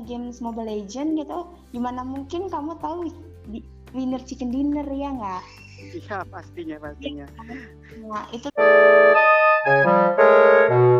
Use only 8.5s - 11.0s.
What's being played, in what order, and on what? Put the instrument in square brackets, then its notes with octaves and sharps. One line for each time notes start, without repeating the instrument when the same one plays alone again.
[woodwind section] E2 A3 G#4 D5
D#5 A5 D#6
C#3 G#5
F3 G3
G#3 A3 A#4 C#5
B2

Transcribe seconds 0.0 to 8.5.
games Mobile Legend gitu gimana mungkin kamu tahu di- winner chicken dinner ya nggak? Iya pastinya pastinya. Nah itu